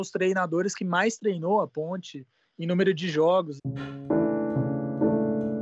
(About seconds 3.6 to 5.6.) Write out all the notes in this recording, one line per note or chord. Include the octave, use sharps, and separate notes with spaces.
C#3
E3 A3 D4
C#3
E3 A3 D4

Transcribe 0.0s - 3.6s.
dos treinadores que mais treinou a Ponte em número de jogos